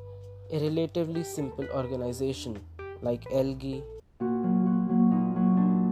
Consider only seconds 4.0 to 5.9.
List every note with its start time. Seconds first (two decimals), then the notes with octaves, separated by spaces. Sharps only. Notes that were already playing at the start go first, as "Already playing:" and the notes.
4.20 A#2 F#4
4.43 F#3 A#3
4.66 A#2 F#4
4.89 F#3 A#3
5.11 A#2 D#4
5.34 F#3 A#3
5.56 A#2 D4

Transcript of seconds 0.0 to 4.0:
a relatively simple organization like algae